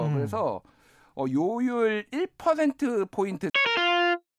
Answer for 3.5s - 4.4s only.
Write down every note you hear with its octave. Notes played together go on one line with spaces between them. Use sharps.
C#5
A#4
F4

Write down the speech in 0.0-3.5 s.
음. 그래서 어, 요율 1%포인트